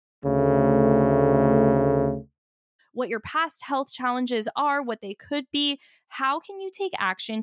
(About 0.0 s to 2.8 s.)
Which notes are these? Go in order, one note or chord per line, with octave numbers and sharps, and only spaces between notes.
D2 C#3 A3